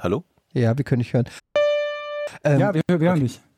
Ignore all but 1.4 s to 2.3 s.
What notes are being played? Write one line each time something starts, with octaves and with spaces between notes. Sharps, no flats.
D5